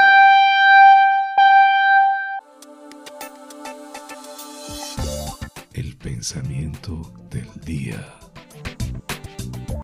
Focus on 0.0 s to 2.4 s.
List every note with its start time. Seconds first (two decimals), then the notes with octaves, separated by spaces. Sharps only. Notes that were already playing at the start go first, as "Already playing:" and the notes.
Already playing: G5
1.38 G5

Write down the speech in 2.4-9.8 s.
El pensamiento del día.